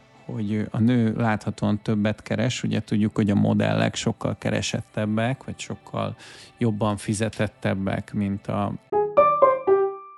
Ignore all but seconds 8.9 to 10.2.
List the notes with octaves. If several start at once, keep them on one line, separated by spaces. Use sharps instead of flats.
G#4 G#5
D5 D6
C5 C6
G4 G5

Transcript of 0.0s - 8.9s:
hogy a nő láthatóan többet keres, ugye tudjuk, hogy a modellek sokkal keresettebbek, vagy sokkal jobban fizetettebbek, mint a,